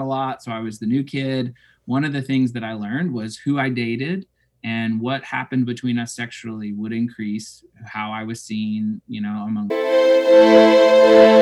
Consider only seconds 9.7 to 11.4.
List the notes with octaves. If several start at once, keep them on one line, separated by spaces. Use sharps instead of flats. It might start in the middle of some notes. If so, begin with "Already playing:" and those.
Already playing: C4 E4 A4
C5
A3 E4 A4 C5
A3 E4 A4